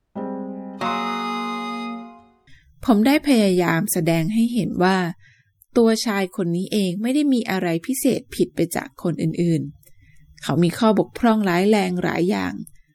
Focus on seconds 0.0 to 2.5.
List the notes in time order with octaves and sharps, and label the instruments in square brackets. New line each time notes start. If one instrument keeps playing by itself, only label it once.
[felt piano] G3 G#3 C4
[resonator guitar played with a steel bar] F#3 [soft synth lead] A#3 [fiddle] G#4 D#6 [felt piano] F5 C6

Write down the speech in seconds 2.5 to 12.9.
ผมได้พยายามแสดงให้เห็นว่าตัวชายคนนี้เองไม่ได้มีอะไรพิเศษผิดไปจากคนอื่นๆ เขามีข้อบกพร่องร้ายแรงหลายอย่าง